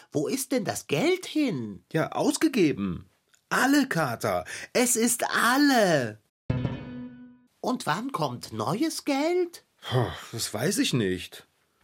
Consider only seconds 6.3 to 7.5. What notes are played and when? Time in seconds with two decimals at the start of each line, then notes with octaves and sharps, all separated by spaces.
6.49 B2
6.57 B3
6.64 C3
6.72 B3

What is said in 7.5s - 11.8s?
Und wann kommt neues Geld? Das weiß ich nicht.